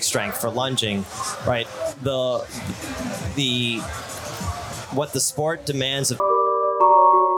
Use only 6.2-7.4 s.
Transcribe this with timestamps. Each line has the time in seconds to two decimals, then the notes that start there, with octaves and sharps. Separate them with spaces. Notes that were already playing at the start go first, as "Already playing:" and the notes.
Already playing: G4 D5 B5 D6
6.30 A#4
6.46 D5
6.63 D5
6.80 F#4 A#5 C#6
6.97 C#5
7.13 F#4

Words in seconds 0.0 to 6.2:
strength for lunging, right? The the what the sport demands of